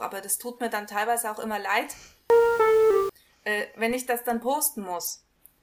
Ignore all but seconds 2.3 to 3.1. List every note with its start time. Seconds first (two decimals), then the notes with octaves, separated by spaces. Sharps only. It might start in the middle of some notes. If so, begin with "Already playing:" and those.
Already playing: A#4
2.59 A4
2.90 G4